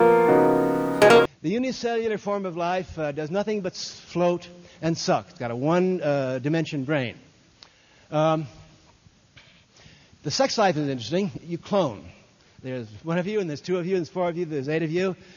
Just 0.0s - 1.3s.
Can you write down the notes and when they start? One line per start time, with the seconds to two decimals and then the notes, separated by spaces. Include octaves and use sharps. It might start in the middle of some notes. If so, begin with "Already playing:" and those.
Already playing: F3 A#3 B3 F4
0.28 C#3 F3 B3 D#4 F#4
1.01 C#3 F3 G#3 B3 D#4 F#4
1.10 A#3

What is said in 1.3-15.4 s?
the, unicellular form of life uh, does nothing but float and suck. It's got a one uh, dimension brain. Um, the sex life is interesting. You clone. There's one of you, and there's two of you, and there's four of you, and there's eight of you.